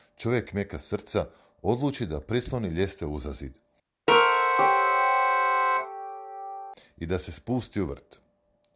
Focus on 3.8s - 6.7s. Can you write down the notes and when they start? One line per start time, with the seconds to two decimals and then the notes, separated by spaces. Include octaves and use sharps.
4.08 A4 A#4 C5 E5 F#5 C#6
4.59 G4 C#5 D6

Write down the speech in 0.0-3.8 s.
čovjek meka srca, odluči da prisloni ljeste uza zid